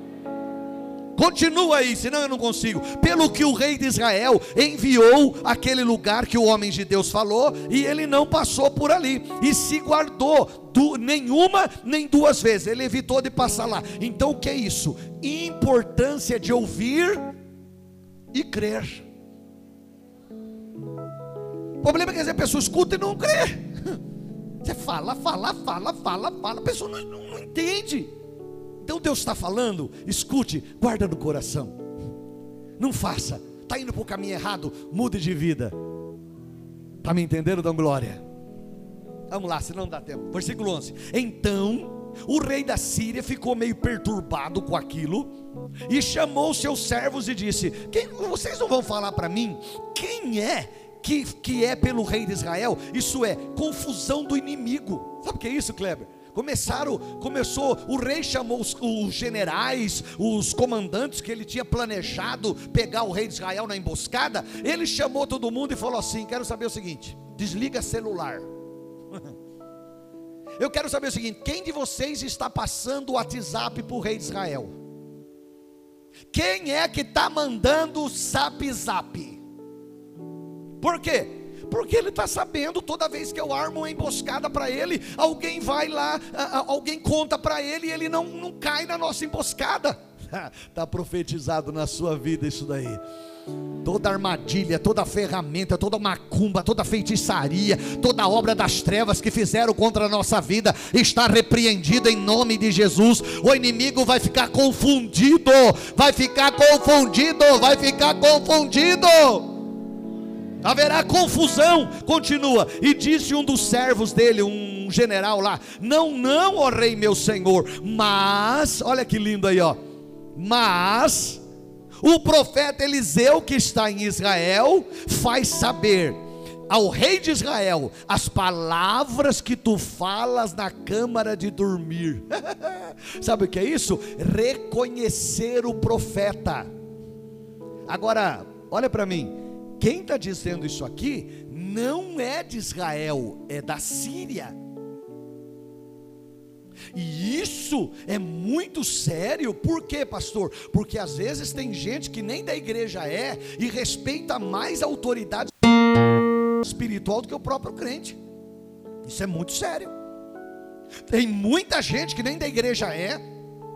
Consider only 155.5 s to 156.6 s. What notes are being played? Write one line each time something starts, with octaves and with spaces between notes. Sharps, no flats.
A#3
A#2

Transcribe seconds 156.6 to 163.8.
espiritual do que o próprio crente. Isso é muito sério. Tem muita gente que nem da igreja é,